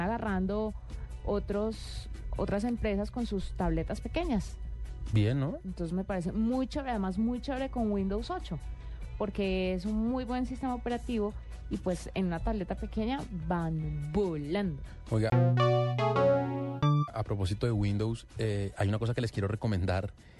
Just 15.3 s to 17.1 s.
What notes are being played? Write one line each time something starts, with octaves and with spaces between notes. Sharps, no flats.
B2 F3
F#4 D5
A3 G#4
F2 F#3 C#4
D3 D6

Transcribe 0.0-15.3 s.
agarrando otros, otras empresas con sus tabletas pequeñas. Bien, ¿no? Entonces me parece muy chévere, además muy chévere con Windows 8, porque es un muy buen sistema operativo y pues en una tableta pequeña van volando. Oiga,